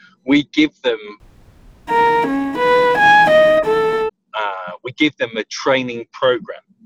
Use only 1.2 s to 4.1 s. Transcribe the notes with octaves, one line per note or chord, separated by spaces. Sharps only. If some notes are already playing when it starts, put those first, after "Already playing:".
A#4
C#4
B4
G#5
D#5
A4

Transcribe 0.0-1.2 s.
we give them